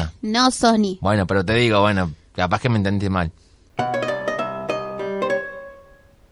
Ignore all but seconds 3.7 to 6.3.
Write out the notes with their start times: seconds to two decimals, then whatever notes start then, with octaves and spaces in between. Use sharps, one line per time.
3.79 B2 F#5
3.94 C#5
4.02 D#5
4.08 C2 D5
4.28 D#5
4.38 C2 E5
4.68 C2 D#5
4.99 G3
5.22 C5
5.30 C#5